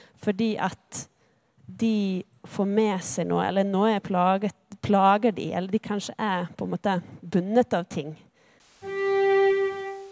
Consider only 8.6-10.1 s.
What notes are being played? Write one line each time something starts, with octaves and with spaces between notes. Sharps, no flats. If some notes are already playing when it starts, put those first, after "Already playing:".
G4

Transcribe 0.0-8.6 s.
Fordi at de får med seg noe, eller noe er plaget, plager de, eller de kanskje er på en måte bundet av ting